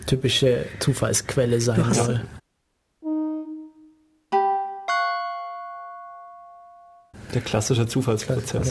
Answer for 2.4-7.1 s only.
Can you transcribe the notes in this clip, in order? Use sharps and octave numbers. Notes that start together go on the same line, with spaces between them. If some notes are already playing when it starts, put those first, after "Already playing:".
D#4
G4 B5
F5 C#6 F#6